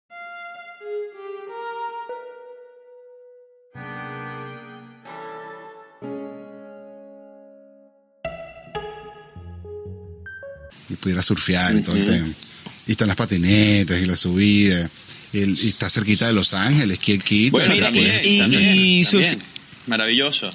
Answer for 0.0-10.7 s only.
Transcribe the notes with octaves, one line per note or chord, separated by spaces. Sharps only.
F5
G#4
G4
A#4
B4
C3 F#3 A#3 B3 C#4 D4 G#4 G5
E3 G3 C#4 A4
G#3 C#4
E5
G#4
F2
G#4
F#2
E2
G6
C#5
D2